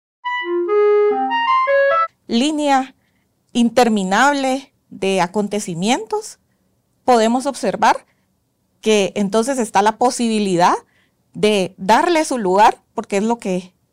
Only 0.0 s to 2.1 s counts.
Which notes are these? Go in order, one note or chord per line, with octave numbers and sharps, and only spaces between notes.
B5
F4
G#4
C4
A#5
C6
C#5
E5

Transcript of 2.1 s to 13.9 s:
línea interminable de acontecimientos, podemos observar que entonces está la posibilidad de darle su lugar, porque es lo que